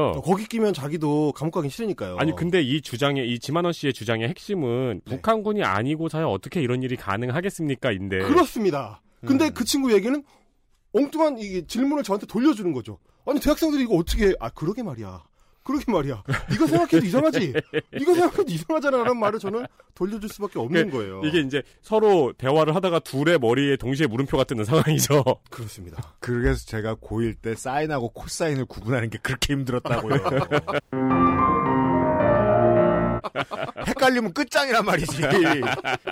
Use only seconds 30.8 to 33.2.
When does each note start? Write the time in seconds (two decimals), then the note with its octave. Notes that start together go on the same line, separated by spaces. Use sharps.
30.92 C3
31.10 F2 D6
31.27 G1 D6
31.38 C6
31.47 D#3
31.65 C3 A#5
31.84 F2
31.93 D#5
32.02 G1
32.20 A#1 D5
32.35 G#3 D#5
32.48 F5
32.57 A#2 D#5
32.75 A#1 D5
32.94 A#1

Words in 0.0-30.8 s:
어, 거기 끼면 자기도 감옥 가기 싫으니까요. 아니 근데 이 주장의 이 지만원 씨의 주장의 핵심은 네. 북한군이 아니고서야 어떻게 이런 일이 가능하겠습니까인데 그렇습니다. 근데 음. 그 친구 얘기는 엉뚱한 이게 질문을 저한테 돌려주는 거죠. 아니 대학생들이 이거 어떻게 해? 아 그러게 말이야. 그러게 말이야. 네가 생각해도 이상하지. 네가 생각해도 이상하잖아라는 말을 저는 돌려줄 수밖에 없는 거예요. 이게 이제 서로 대화를 하다가 둘의 머리에 동시에 물음표가 뜨는 상황이죠. 그렇습니다. 그래서 제가 고1 때 사인하고 코사인을 구분하는 게 그렇게 힘들었다고요.